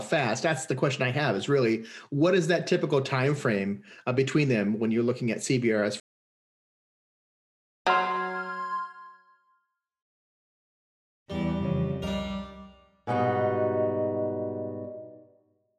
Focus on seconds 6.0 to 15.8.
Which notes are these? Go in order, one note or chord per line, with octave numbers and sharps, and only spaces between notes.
F#3 C6 F6 G#6
E2 G3
F2 C#3 E3 C#5
C2 G3 D4 A#4 D#5
G#2 B2 G3 D#4 F#4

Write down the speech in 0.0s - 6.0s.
fast, that's the question I have: is really what is that typical time frame uh, between them when you're looking at CBRS